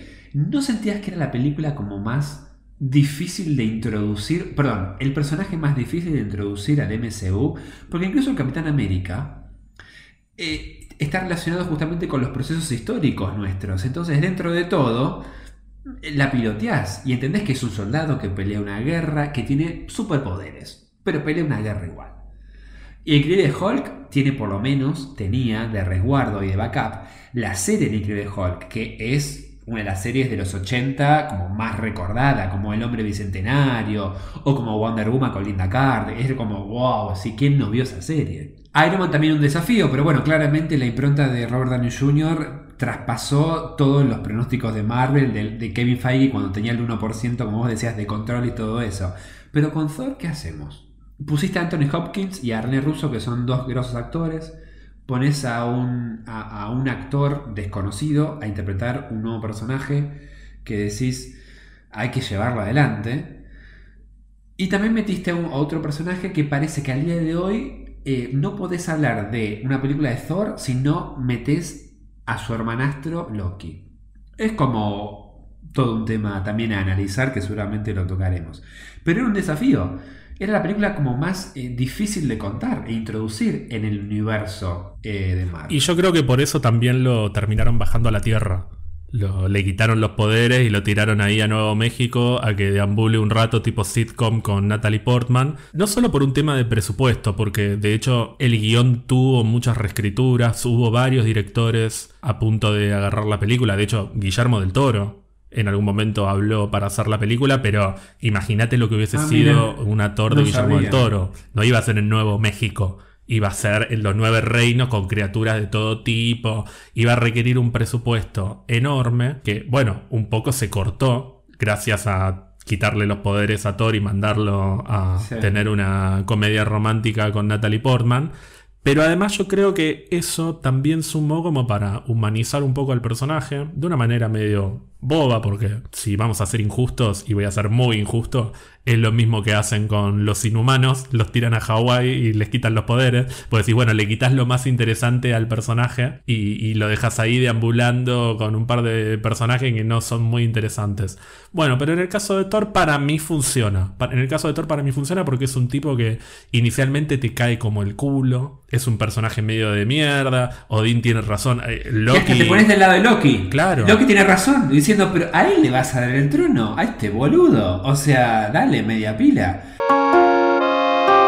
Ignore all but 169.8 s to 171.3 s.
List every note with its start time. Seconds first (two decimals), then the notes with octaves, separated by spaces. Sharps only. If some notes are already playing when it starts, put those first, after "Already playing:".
Already playing: A#4 C#5
169.89 C#4
170.13 F4
170.60 C5 D#5
171.08 G4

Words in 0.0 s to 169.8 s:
¿no sentías que era la película como más difícil de introducir? Perdón, el personaje más difícil de introducir al MCU, porque incluso el Capitán América eh, está relacionado justamente con los procesos históricos nuestros. Entonces, dentro de todo, la piloteás y entendés que es un soldado que pelea una guerra, que tiene superpoderes, pero pelea una guerra igual. Y el Increíble Hulk tiene por lo menos, tenía de resguardo y de backup, la serie de Increíble Hulk, que es una de las series de los 80 como más recordada, como El Hombre Bicentenario, o como Wonder Woman con Linda Carter. Es como, wow, ¿sí? ¿quién no vio esa serie? Iron Man también un desafío, pero bueno, claramente la impronta de Robert Downey Jr. traspasó todos los pronósticos de Marvel, de, Kevin Feige cuando tenía el 1%, como vos decías, de control y todo eso. Pero con Thor, ¿qué hacemos? Pusiste a Anthony Hopkins y a Arne Russo, que son dos grosos actores. Pones a un, a, un actor desconocido a interpretar un nuevo personaje que decís hay que llevarlo adelante. Y también metiste a otro personaje que parece que al día de hoy eh, no podés hablar de una película de Thor si no metes a su hermanastro Loki. Es como todo un tema también a analizar que seguramente lo tocaremos. Pero era un desafío. Era la película como más eh, difícil de contar e introducir en el universo eh, de Marvel. Y yo creo que por eso también lo terminaron bajando a la tierra. Lo- le quitaron los poderes y lo tiraron ahí a Nuevo México a que deambule un rato tipo sitcom con Natalie Portman. No solo por un tema de presupuesto, porque de hecho el guion tuvo muchas reescrituras, hubo varios directores a punto de agarrar la película. De hecho, Guillermo del Toro en algún momento habló para hacer la película, pero imagínate lo que hubiese Ah, sido mira. un actor No de Guillermo del. Toro. No iba a ser en Nuevo México. Iba a ser en los nueve reinos con criaturas de todo tipo. Iba a requerir un presupuesto enorme que, bueno, un poco se cortó gracias a quitarle los poderes a Thor y mandarlo a Sí. tener una comedia romántica con Natalie Portman. Pero además yo creo que eso también sumó como para humanizar un poco al personaje de una manera medio boba, porque si vamos a ser injustos, y voy a ser muy injusto, es lo mismo que hacen con los inhumanos, los tiran a Hawái y les quitan los poderes. Pues decís, bueno, le quitas lo más interesante al personaje y, y lo dejas ahí deambulando con un par de personajes que no son muy interesantes. Bueno, pero en el caso de Thor para mí funciona. En el caso de Thor para mí funciona porque es un tipo que inicialmente te cae como el culo, es un personaje medio de mierda, Odín tiene razón, eh, Y Loki... hasta te pones del lado de Loki. Claro. Loki tiene razón, diciendo, pero a él le vas a dar el trono, a este boludo. O sea, dale, media pila.